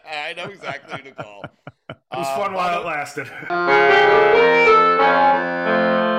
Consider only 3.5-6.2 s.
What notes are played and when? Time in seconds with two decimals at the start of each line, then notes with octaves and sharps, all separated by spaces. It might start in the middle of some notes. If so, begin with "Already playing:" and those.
Already playing: F3
3.66 C#3 C#4
3.88 G4
3.99 F2
4.06 G4
4.10 A4
4.32 F2 A#4
4.65 F2 A4
4.98 F2 C#4
5.31 F2
5.64 F3 A3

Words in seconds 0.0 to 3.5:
I know exactly who to call. It was fun uh, while it lasted.